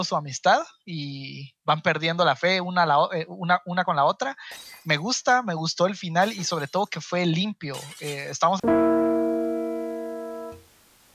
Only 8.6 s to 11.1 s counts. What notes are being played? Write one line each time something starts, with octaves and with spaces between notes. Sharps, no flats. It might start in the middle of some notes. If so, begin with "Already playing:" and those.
A#3 E4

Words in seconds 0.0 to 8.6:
su amistad y van perdiendo la fe una, eh, una, una con la otra. Me gusta, me gustó el final y sobre todo que fue limpio. estamos